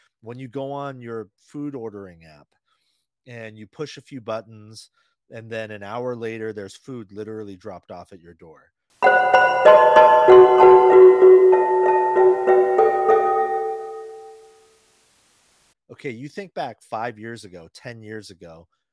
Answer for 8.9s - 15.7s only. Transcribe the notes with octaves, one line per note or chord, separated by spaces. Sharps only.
C5 F#5 B5
C5 F#5 B5
B4 D#5 A5 C6
B4 D#5 A5 C6
F#4 B4 F#5 A5 C6
F#4 B4 F#5 A5 C6
F#4 B4 E5
F#4 B4 E5
B4 E5 A5
B4 E5 A5
F#4 B4 E5 G5
F#4 B4 E5 G5
A4 E5 G5
A4 E5 G5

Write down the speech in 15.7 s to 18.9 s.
Okay you think back 5 years ago 10 years ago